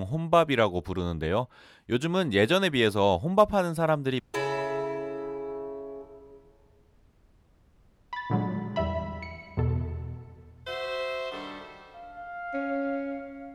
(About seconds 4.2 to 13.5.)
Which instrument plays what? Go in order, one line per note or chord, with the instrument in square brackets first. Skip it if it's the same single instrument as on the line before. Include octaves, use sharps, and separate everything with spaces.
[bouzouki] C#3 E4 A4
[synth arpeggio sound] B5 A6
A#2 D3 F#3 G#3
E2 G3 E5 B5
C#7
E2 B2 A4
[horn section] F#4 C5 E5
G2 D#3 G3 A4
[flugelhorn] F5
[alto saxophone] C#4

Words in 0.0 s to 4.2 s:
혼밥이라고 부르는데요. 요즘은 예전에 비해서 혼밥하는 사람들이